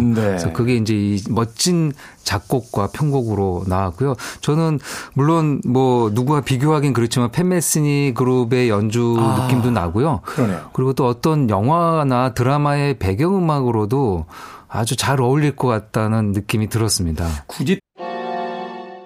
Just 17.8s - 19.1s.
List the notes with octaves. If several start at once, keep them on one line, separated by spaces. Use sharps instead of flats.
F3 G3 A#3 F#4 A5